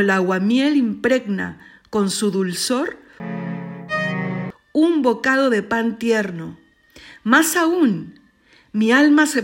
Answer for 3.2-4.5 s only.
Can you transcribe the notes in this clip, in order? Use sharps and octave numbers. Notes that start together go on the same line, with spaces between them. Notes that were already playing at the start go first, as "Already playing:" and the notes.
Already playing: C#3 F3 A3
C3 D#3 F#3 D#5